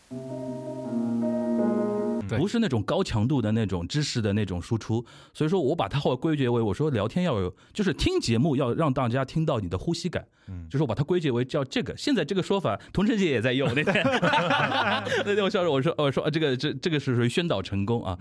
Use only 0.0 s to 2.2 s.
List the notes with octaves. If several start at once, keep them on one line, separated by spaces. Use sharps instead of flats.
C3
D#4
C3
D#4
A#2
A#2
D#4
A#2
G#3
D#4
A#2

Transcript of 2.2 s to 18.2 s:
不是那种高强度的那种知识的那种输出，所以说我把它后来归结为我说聊天要有，就是听节目要让大家听到你的呼吸感，嗯。就是我把它归结为叫这个。现在这个说法，童晨姐也在用。那天，那天我笑着我说我说啊这个这这个是属于宣导成功啊。